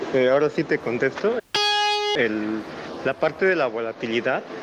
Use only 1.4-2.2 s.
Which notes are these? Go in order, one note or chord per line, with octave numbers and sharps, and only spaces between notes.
G#4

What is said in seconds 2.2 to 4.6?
El, la parte de la volatilidad,